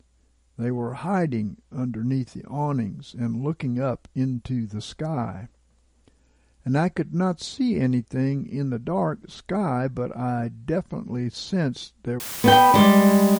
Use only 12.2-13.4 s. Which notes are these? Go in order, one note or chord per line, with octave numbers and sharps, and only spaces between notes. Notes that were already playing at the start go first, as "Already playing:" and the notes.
B3 B4 G5
G3 G#3